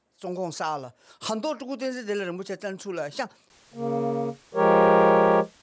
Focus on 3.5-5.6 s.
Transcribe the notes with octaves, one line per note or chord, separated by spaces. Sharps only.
C#3 A#3
F3 G#3 G4 A#4 C#5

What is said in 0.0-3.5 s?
中共杀了。很多珠孤天尊德勒仁波切站出来，像